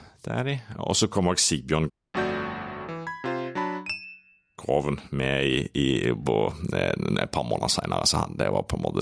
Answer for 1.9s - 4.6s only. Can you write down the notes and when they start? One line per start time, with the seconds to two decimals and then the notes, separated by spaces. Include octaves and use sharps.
2.14 G1 F2 A3 F#4 D5 G6
2.89 E3
3.07 B5 G#6
3.24 C3 F4 C5
3.55 F#3 D4 A5 B5
3.86 D#7 E7